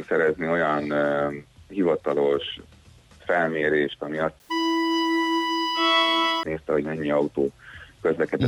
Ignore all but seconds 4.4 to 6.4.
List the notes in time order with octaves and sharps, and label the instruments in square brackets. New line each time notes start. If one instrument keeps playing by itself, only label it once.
[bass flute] E4 [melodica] B5
[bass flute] E4 [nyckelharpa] E5 C#6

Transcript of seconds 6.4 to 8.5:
nézte, hogy mennyi autó közlekedett